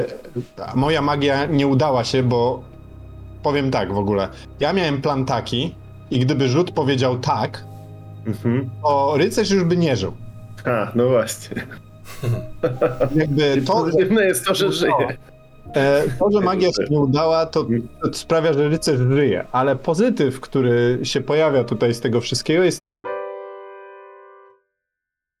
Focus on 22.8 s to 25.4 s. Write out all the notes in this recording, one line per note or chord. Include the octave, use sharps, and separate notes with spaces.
G4 B4 C5 D5